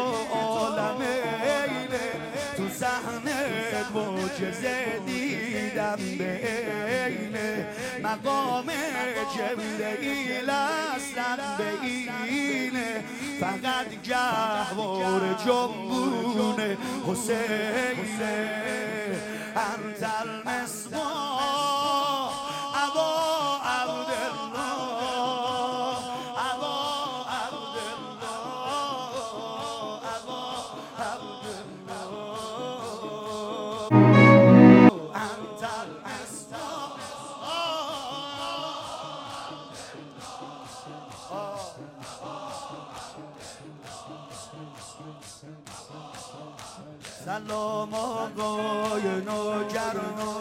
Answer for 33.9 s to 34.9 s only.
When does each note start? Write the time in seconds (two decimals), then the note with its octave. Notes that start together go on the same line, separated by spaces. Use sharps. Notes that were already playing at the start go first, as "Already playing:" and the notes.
Already playing: B2 G#3 D#4
34.14 C#5
34.45 B2 G3 B3 D#4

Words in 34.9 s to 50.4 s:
سلام آقای نوکر